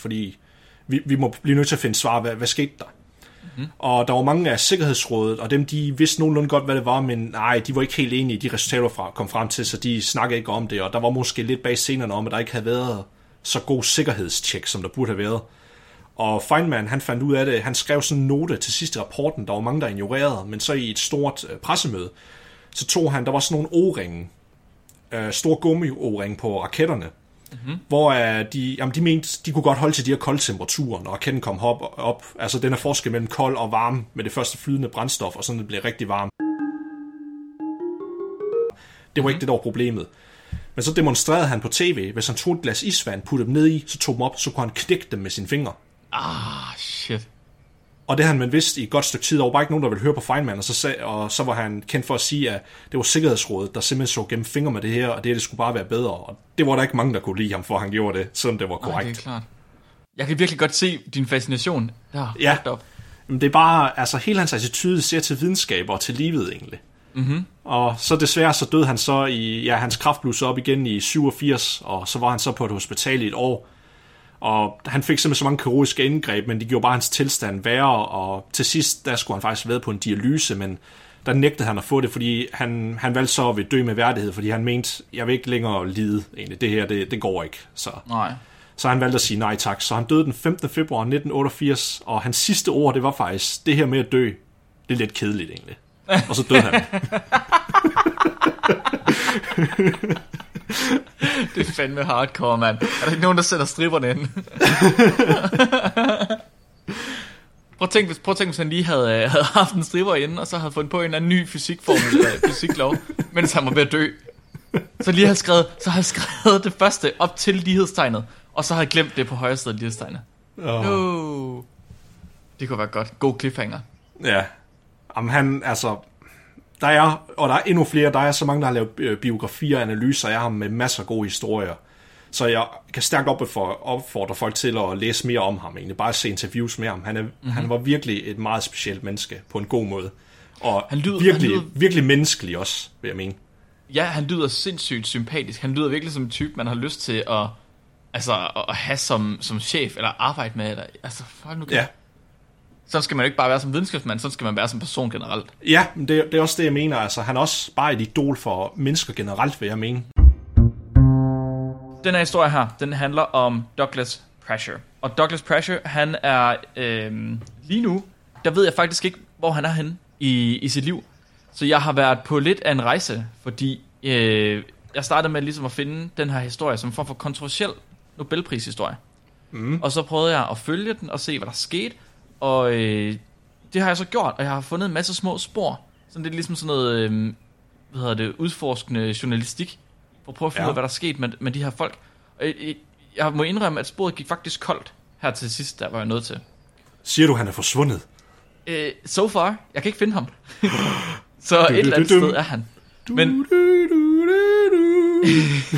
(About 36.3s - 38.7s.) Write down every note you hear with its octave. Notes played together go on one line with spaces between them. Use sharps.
D#4
D4
D#4
F4
G4
G4
G#4
A#4